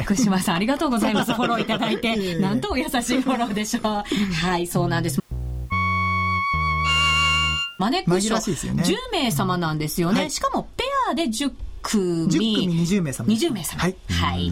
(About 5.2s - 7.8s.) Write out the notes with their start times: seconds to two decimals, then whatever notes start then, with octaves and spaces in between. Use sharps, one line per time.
5.31 B1
5.72 F#2 C#6
6.53 D#2
6.86 F6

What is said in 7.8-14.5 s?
マネックス賞、ね、10名様なんですよね。はい、しかも、ペアで10 組。10組20名様。20名様。はい。はい。